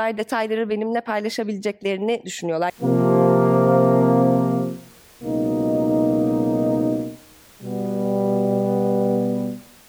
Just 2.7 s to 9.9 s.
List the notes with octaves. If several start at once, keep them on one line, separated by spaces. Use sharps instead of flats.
C3 F3 A#3
C#2 B2 F#3 A#3 D#4
B2 G3 B3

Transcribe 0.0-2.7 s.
dair detayları benimle paylaşabileceklerini düşünüyorlar.